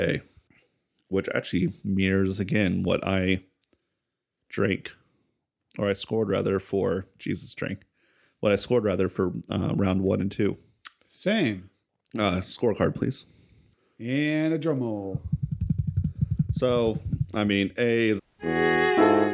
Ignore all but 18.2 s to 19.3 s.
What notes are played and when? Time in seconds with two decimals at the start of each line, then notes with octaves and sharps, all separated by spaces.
18.44 E2 F#4 G#4
18.97 G#2 E4 F4 A4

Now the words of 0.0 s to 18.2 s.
A, which actually mirrors again what I drank, or I scored rather for Jesus drank, what I scored rather for uh, round one and two. Same. Uh, scorecard, please. And a drum roll. So, I mean, A is